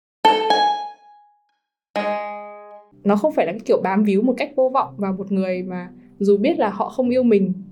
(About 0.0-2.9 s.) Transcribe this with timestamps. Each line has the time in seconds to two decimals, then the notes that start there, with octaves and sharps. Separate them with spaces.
0.25 A4
0.50 G#5
1.96 G#3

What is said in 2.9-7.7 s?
nó không phải là cái kiểu bám víu một cách vô vọng vào một người mà dù biết là họ không yêu mình,